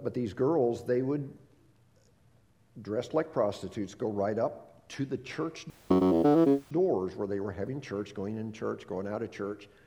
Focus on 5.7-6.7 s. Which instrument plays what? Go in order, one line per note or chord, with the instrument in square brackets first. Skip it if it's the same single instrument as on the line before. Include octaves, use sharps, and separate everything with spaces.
[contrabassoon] F#2
F#2
E2
D3
E3
C#3